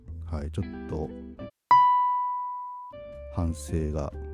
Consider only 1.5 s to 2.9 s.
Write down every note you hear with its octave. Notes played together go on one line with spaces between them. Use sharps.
B5